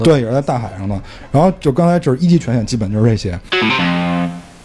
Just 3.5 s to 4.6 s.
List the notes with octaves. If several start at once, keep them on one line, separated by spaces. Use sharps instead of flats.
F#3
A2
C3
F2